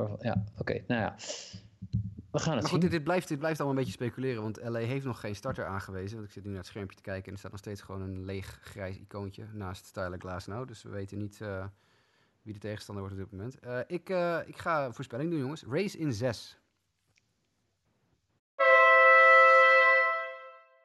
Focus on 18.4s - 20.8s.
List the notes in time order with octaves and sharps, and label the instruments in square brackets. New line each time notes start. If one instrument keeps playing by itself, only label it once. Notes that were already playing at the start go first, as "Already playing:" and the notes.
[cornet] C5 [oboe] E5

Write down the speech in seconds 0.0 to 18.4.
ja oké. Nou ja, we gaan het Maar goed, zien. dit, dit, blijft, dit blijft allemaal een beetje speculeren. Want LA heeft nog geen starter aangewezen. Want ik zit nu naar het schermpje te kijken en er staat nog steeds gewoon een leeg grijs icoontje naast Tyler Glasnow. Dus we weten niet eh, wie de tegenstander wordt op dit moment. Eh, ik, eh, ik ga een voorspelling doen, jongens. Race in 6.